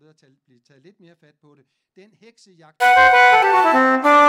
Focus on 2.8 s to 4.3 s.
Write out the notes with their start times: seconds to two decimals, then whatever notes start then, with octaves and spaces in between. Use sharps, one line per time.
2.81 B4 F#5
2.96 C5
3.12 B4
3.32 A4
3.43 G4 A5
3.53 F#4
3.64 E4
3.73 C4
4.04 D4 D6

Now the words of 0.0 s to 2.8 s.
ved at tage, blive taget lidt mere fat på det. Den heksejagt,